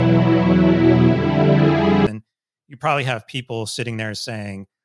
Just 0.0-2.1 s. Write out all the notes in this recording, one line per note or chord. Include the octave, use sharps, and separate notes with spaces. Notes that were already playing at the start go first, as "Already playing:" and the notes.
Already playing: E2 B2 F#3 E4
F2 D3 G3 E4
G#4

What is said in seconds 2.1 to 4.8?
And you probably have people sitting there saying,